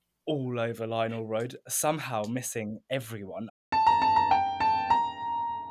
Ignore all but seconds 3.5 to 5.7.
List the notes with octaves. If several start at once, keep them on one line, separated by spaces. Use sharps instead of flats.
A5
A#5
A5
A#5
G5
A5
A#5